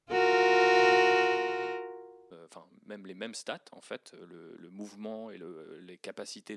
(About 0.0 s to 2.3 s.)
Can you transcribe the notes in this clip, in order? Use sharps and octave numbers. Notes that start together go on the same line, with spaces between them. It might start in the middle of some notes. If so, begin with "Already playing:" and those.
F4 F#4 A#4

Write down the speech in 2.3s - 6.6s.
euh, enfin même les mêmes stats en fait, le, le mouvement et le- les capacités